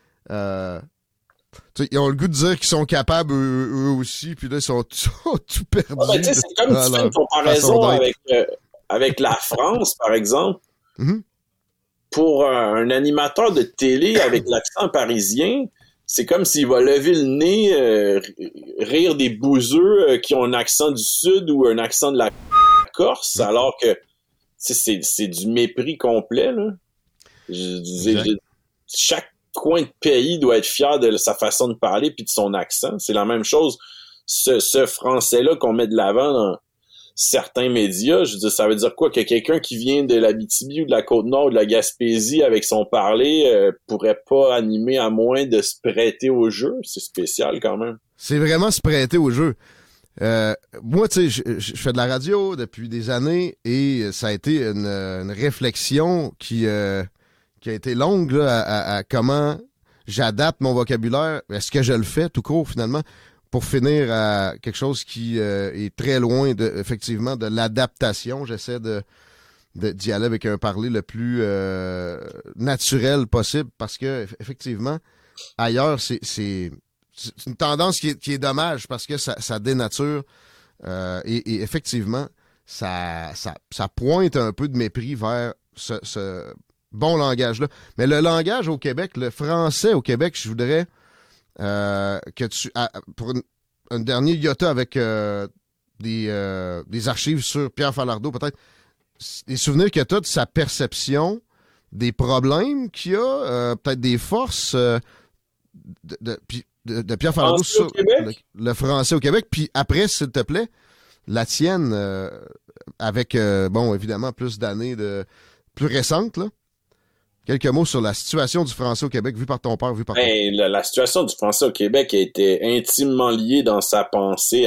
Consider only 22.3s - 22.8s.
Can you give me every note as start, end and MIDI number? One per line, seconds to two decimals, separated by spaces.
22.53 22.79 87